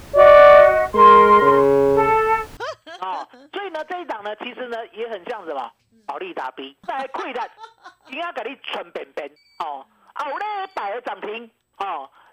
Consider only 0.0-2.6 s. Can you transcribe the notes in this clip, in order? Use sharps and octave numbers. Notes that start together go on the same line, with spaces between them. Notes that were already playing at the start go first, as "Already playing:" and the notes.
F#4 D5 D#5
G#3 A#4 C6
C#3
A4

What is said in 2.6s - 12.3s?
啊，所以呢，这一档呢，其实呢也很像什么？保利达 B 在亏的，应该给你传便便哦。啊，我咧摆了涨停哦，